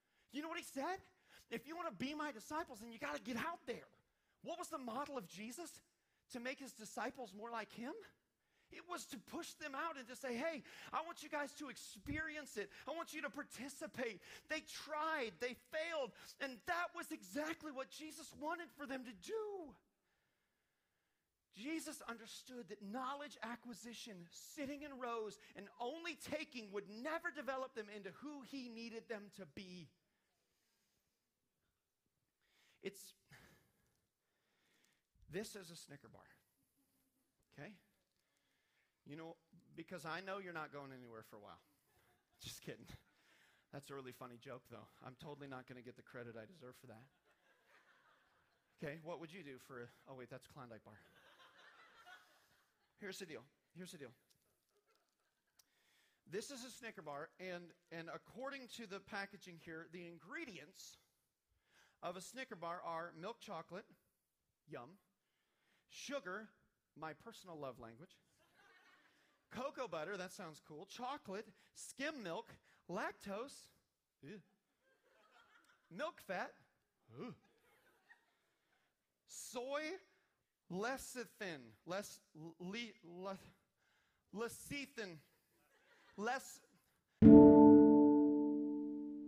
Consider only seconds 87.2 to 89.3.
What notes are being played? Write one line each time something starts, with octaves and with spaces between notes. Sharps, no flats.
A3 D4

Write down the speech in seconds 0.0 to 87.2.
You know what he said? If you want to be my disciples, then you got to get out there. What was the model of Jesus? To make his disciples more like him? It was to push them out and to say, hey, I want you guys to experience it. I want you to participate. They tried, they failed, and that was exactly what Jesus wanted for them to do. Jesus understood that knowledge acquisition, sitting in rows, and only taking would never develop them into who he needed them to be. It's this is a Snicker bar. Okay? You know, because I know you're not going anywhere for a while. Just kidding. That's a really funny joke, though. I'm totally not going to get the credit I deserve for that. Okay, what would you do for a. Oh, wait, that's Klondike bar. Here's the deal. Here's the deal. This is a Snicker bar, and, and according to the packaging here, the ingredients of a Snicker bar are milk chocolate, yum, sugar, my personal love language, cocoa butter, that sounds cool, chocolate, skim milk, lactose, ew, milk fat, ew, soy lecithin, less, le, le, lecithin, less,